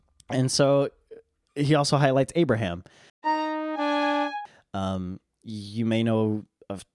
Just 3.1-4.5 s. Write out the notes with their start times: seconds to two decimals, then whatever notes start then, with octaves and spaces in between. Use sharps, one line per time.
3.24 D#4 A#5
3.77 D4 G#5